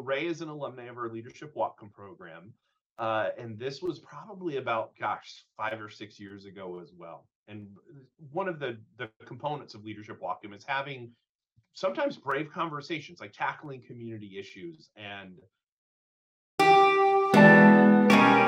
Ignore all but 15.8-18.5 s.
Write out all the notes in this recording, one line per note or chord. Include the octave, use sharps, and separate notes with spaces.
G4
E3 G#3 B3 F#4 D5 A5
B2 G3 C#4 G4 A#4 G#5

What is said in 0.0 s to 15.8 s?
Ray is an alumni of our Leadership Whatcom program. Uh, and this was probably about, gosh, five or six years ago as well. And one of the, the components of Leadership Whatcom is having sometimes brave conversations, like tackling community issues. And